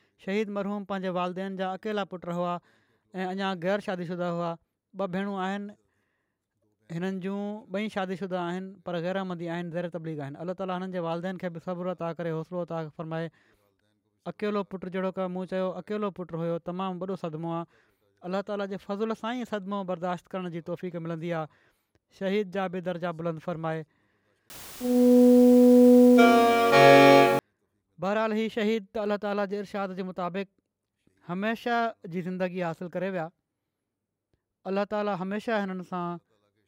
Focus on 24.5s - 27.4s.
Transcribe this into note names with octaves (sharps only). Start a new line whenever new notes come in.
B3
F#2 A#3
C#3 F#3 A#3 C#4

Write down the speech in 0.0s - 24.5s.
शहीद मरहूम पंहिंजे वालदेन जा अकेला पुट हुआ ऐं अञा ग़ैर शादीशुदा हुआ ॿ भेणूं आहिनि हिननि जूं ॿई शादीशुदा आहिनि पर ग़ैर अहमदी आहिनि ज़ैर तबलीग आहिनि अलाह ताली हिननि जे वालदेन खे बि अता करे हौसलो अता फ़रमाए अकेलो पुटु जहिड़ो के मूं चयो अकेलो पुटु हुयो तमामु वॾो सदमो आहे अलाह ताला जे फज़ल सां ई सदमो बर्दाश्त करण जी तौफ़क़ मिलंदी आहे शहीद जा बि दर्जा बुलंद फ़रमाए